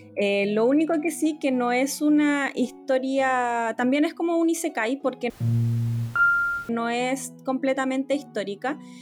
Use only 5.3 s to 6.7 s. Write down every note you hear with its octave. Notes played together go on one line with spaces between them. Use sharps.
A#2
F6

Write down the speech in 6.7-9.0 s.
no es completamente histórica,